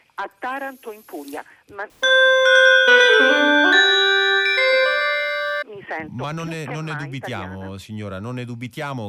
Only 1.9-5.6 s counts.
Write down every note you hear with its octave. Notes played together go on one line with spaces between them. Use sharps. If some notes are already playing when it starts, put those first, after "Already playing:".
C5 G6
F#6
G6
F#6
B4 F#6
B4 G6
A4
F#6
C4
D4
F#4
G4 A6
D7
C5 C7
C5
D5
D5